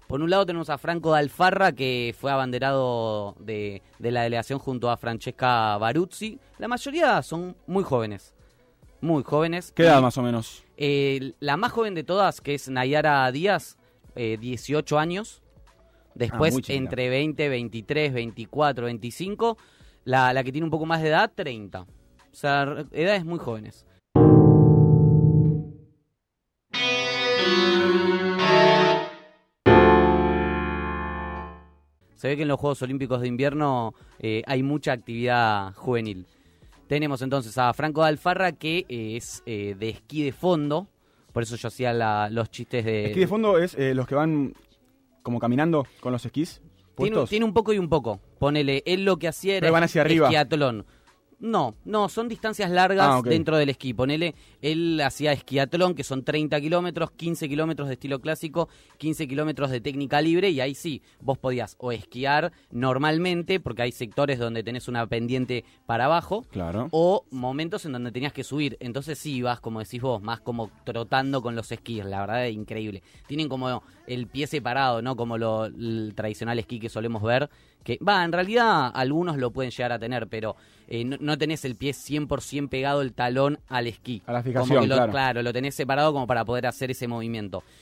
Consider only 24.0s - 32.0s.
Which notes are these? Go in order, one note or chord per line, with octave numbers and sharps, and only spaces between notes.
A#1 F2 G#2 B2 D3 D#3
C3 B3 B4
G2 F#3 F4
D#3 E4 F#4 A4 D#5
D2 F3 A4